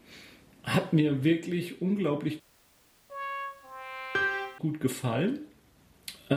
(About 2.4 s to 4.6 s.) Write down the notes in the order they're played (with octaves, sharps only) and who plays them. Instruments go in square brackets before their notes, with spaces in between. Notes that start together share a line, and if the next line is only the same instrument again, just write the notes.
[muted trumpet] C#5
C4
[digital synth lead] G4 [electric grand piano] G6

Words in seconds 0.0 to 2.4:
hat mir wirklich unglaublich